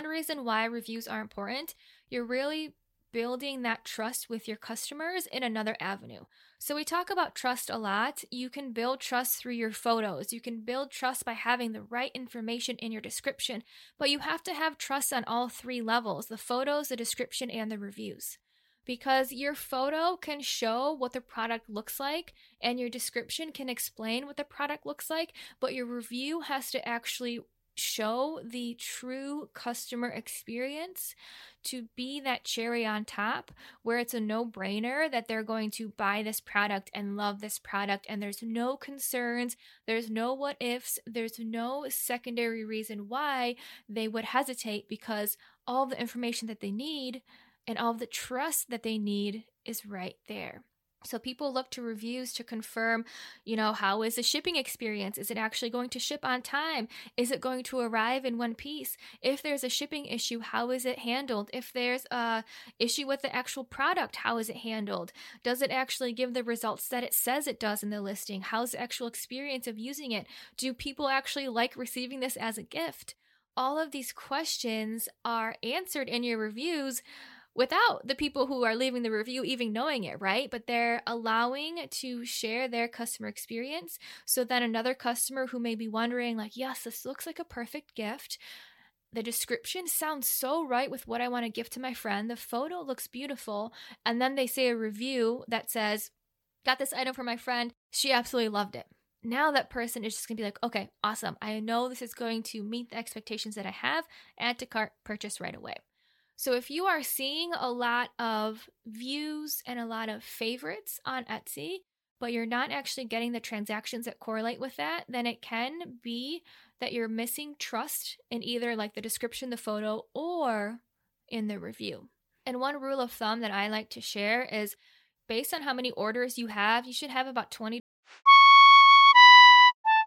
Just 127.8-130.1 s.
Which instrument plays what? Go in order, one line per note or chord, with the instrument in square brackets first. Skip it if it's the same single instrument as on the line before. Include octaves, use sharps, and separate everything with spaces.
[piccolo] C#6
B5
A5